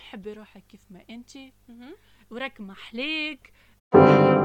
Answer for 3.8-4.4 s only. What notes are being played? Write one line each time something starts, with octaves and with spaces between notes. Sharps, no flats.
G#1 G2 D3 G3 C4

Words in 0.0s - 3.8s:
حبي روحك كيف ما أنت. وراك محليك